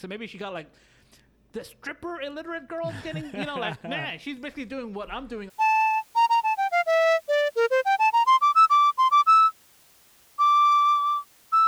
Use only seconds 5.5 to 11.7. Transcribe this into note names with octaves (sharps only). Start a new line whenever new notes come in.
A5
A#5
A#5
A5
G5
F5
E5
D5
A#4
C5
G5
A5
A#5
C6
D6
E6
D6
C6
D6
E6
D6
E6